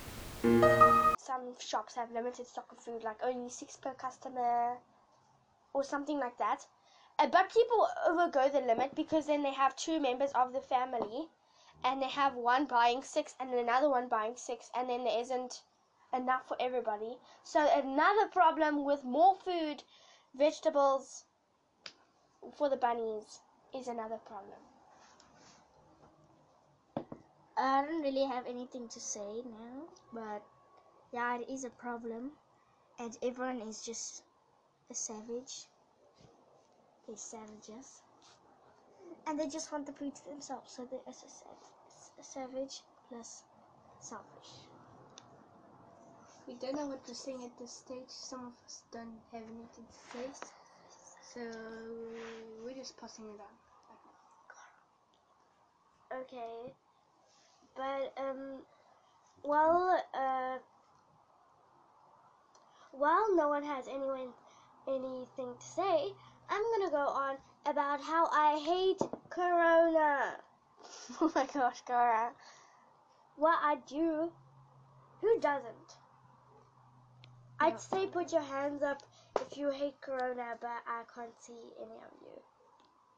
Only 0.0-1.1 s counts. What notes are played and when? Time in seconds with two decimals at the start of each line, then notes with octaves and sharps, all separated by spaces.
0.44 A#2
0.62 D#5
0.81 D#6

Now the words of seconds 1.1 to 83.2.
Some shops have limited stock of food, like only six per customer or something like that. Uh, but people overgo the limit because then they have two members of the family and they have one buying six and another one buying six and then there isn't enough for everybody. So another problem with more food, vegetables for the bunnies is another problem. I don't really have anything to say now, but yeah, it is a problem, and everyone is just a savage. They're savages, and they just want the food to themselves. So they're a, sa- a savage plus selfish. We don't know what to sing at this stage. Some of us don't have anything to say. So we're just passing it on. Okay. But um well uh while no one has anyone anything to say, I'm gonna go on about how I hate Corona. oh my gosh, Cara. What I do, who doesn't? I'd say put your hands up if you hate Corona, but I can't see any of you.